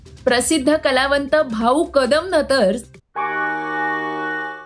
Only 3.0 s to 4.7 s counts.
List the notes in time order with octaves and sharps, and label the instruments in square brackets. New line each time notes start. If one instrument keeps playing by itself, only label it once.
[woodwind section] D#2 F#4 [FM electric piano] G#5 C#6 D6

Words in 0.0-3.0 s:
प्रसिद्ध कलावंत भाऊ कदम न तर